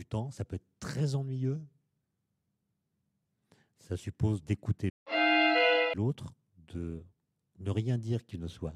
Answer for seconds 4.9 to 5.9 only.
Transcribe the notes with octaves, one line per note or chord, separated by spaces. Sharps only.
D#4 E5 F5 G#5
B4